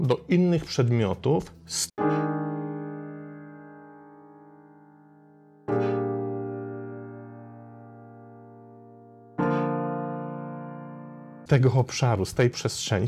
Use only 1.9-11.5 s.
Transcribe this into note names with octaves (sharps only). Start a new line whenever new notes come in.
D#3 G#3 D4 G#4
A#2 G3 D4 G#4
D3 F3 A#3 F4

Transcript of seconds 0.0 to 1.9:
do innych przedmiotów z